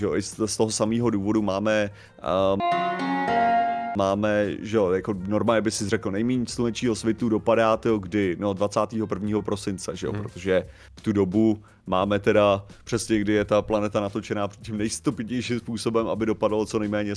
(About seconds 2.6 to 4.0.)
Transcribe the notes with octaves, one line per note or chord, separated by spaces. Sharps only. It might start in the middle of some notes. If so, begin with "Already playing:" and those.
Already playing: F4
F#3
C#4
A#3 F5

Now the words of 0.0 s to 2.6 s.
jo, i z, z toho samého důvodu máme, uh,